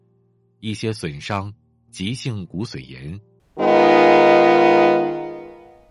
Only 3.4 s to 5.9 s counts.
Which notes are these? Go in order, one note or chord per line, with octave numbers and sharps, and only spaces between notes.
D#3 G#3 B3 D#4 F4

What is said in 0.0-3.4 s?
一些损伤、急性骨髓炎、